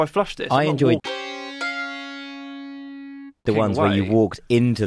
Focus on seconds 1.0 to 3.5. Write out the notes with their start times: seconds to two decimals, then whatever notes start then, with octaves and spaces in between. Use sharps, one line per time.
1.05 C#4 G4 A#4 C5
1.61 F5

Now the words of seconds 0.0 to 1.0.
I flush this? I I'm not enjoyed